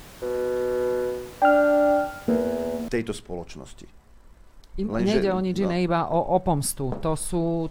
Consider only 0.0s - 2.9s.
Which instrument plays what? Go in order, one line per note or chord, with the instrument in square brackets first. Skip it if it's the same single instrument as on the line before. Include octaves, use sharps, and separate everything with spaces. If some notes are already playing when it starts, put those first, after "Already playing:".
[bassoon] B2
[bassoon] D4 [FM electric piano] G5 F6
[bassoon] E2 [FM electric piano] A#3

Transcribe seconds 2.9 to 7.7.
tejto spoločnosti. Im Lenže, nejde o nič no. iné, iba o, o pomstu. To sú,